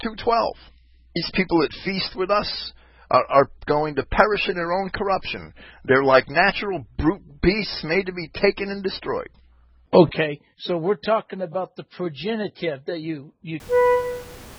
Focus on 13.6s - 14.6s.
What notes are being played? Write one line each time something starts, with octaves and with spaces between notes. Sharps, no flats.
B4